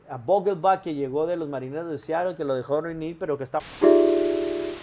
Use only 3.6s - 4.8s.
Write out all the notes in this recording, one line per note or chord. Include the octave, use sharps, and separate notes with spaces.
D#4 F4 G4 G#4 D5 E5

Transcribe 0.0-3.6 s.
a Vogelbach que llegó de los Marineros de Seattle, que lo dejó reunir, pero que está